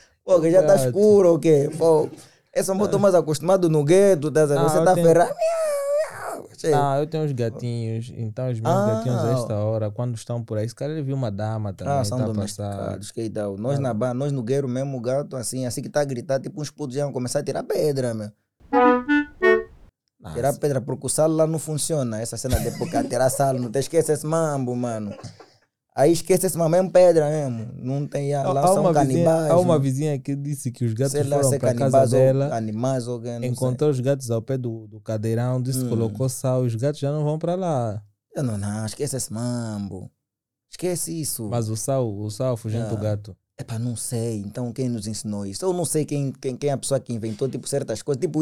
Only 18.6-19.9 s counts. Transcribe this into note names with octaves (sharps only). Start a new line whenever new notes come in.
B3 C#4
D4
D4
A3 F#4